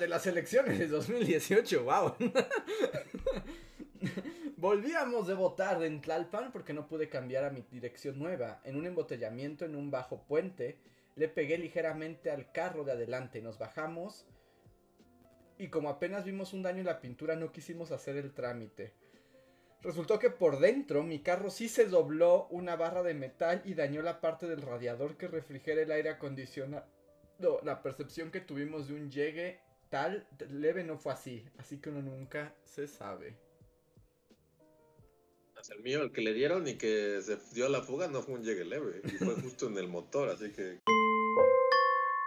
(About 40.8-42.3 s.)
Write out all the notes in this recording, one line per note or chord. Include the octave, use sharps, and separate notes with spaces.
A3 C6 C7
B4 C5
C#6 A6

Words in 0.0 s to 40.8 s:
de las elecciones de 2018, wow. Volvíamos de votar en Tlalpan porque no pude cambiar a mi dirección nueva. En un embotellamiento en un bajo puente, le pegué ligeramente al carro de adelante. Nos bajamos y como apenas vimos un daño en la pintura no quisimos hacer el trámite. Resultó que por dentro mi carro sí se dobló una barra de metal y dañó la parte del radiador que refrigera el aire acondicionado. la percepción que tuvimos de un llegue tal leve no fue así, así que uno nunca se sabe. El mío, el que le dieron y que se dio la fuga no fue un llegue leve, y fue justo en el motor, así que